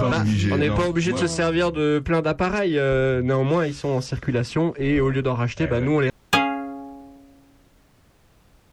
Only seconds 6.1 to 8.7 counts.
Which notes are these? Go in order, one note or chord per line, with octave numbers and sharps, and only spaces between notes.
C#4 G#4 F5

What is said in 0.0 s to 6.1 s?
pas obligé. On n'est non. pas obligé de Ouais. se servir de plein d'appareils. euh, néanmoins, ils sont en circulation et au lieu d'en racheter, bah, nous on les